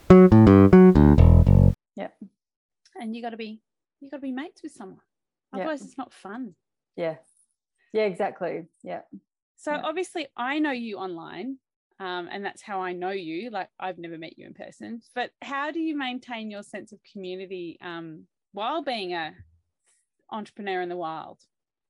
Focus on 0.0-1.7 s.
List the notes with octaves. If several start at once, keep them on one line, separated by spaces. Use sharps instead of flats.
F#3
A2
G2
F#3
D2
E1
F#1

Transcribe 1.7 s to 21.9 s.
Yeah. And you got to be you got to be mates with someone. Otherwise it's not fun. Yeah. Yeah, exactly. Yeah. So yeah. obviously I know you online. Um, and that's how I know you. Like I've never met you in person, but how do you maintain your sense of community um, while being a entrepreneur in the wild?